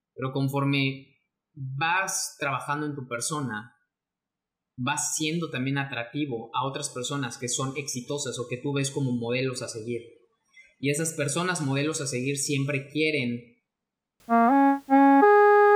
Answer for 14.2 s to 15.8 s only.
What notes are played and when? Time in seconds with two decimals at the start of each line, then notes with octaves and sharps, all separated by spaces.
14.30 A#3
14.51 C#4
14.91 C#4
15.22 G#4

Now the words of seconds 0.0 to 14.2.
Pero conforme vas trabajando en tu persona, vas siendo también atractivo a otras personas que son exitosas o que tú ves como modelos a seguir. Y esas personas, modelos a seguir, siempre quieren